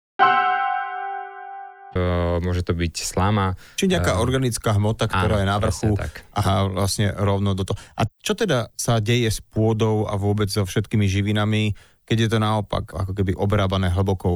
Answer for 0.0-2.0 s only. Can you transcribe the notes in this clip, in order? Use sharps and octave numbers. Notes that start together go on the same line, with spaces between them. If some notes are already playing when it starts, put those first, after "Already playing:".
G4 F#5 C6 E6